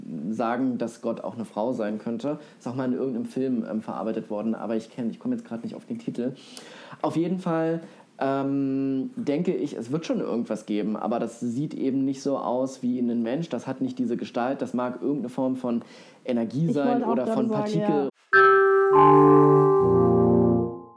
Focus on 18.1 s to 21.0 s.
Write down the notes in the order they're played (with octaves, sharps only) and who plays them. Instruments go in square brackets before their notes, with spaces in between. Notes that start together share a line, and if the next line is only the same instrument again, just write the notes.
[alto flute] G4 [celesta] E6 G6 A6
[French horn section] D3 [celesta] G#5 A5 C6
[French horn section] F2 A#2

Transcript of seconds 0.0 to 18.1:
sagen, dass Gott auch eine Frau sein könnte. Ist auch mal in irgendeinem Film ähm, verarbeitet worden, aber ich, ich komme jetzt gerade nicht auf den Titel. Auf jeden Fall ähm, denke ich, es wird schon irgendwas geben, aber das sieht eben nicht so aus wie ein Mensch. Das hat nicht diese Gestalt. Das mag irgendeine Form von Energie sein oder von Partikel ja.